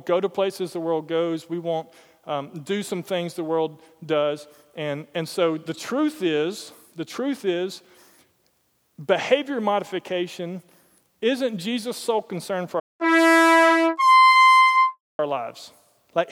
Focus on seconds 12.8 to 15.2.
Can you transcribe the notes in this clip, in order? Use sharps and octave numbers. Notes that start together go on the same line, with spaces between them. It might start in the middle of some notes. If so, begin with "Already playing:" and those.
E4
C6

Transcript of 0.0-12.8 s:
go to places the world goes. We won't um, do some things the world does. And, and so the truth is, the truth is, behavior modification isn't Jesus' sole concern for